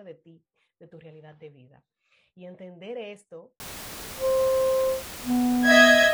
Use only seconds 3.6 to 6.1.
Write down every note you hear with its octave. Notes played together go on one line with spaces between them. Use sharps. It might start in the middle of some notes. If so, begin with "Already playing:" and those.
C5
B3
D#5 E5 G#6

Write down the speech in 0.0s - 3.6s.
de ti, de tu realidad de vida. Y entender esto